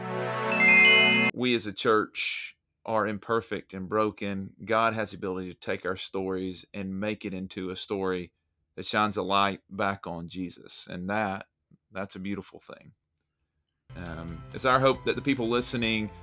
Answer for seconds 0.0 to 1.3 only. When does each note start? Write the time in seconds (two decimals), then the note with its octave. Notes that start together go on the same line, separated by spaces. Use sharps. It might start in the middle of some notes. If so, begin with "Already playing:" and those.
Already playing: B2 F#3 A3
0.52 E7
0.60 C7
0.68 D#7
0.77 C7
0.85 F#7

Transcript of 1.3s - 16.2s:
we as a church are imperfect and broken, God has the ability to take our stories and make it into a story that shines a light back on Jesus. And that that's a beautiful thing. Um, it's our hope that the people listening